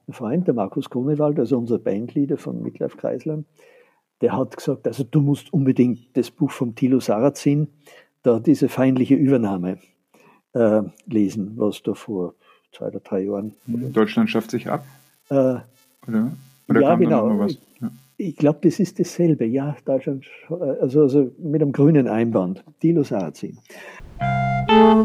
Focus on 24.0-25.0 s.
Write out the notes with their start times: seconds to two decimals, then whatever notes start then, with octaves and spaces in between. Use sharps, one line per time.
24.21 C2 F5
24.69 A3 G#4 A4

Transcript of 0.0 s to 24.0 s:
Freund, der Markus Grunewald, also unser Bandleader von Midlife Kreisler, der hat gesagt, also du musst unbedingt das Buch vom Thilo Sarrazin, da diese feindliche Übernahme äh, lesen, was da vor zwei oder drei Jahren. Deutschland schafft sich ab? Äh, oder? oder ja, genau. Ja. Ich glaube, das ist dasselbe. Ja, Deutschland, also, also mit einem grünen Einband, Thilo Sarrazin,